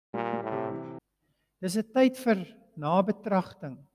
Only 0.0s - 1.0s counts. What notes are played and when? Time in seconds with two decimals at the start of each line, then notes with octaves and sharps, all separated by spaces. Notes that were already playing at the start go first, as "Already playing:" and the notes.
0.14 A#2 G3
0.33 G3
0.43 A2
0.52 C3
0.71 E3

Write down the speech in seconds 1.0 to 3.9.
Dis 'n tyd vir nabetragting,